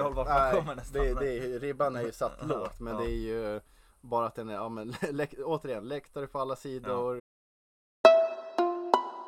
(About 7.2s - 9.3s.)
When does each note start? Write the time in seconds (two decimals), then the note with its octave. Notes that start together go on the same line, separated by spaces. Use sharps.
8.05 E5
8.58 F4
8.94 B5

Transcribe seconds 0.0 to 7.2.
roll vart man Nej, kommer nästan. Det, det, är- ribban är ju satt Ja, lågt men ja. det är ju bara att den är, ja men läck, återigen, läktare på alla sidor.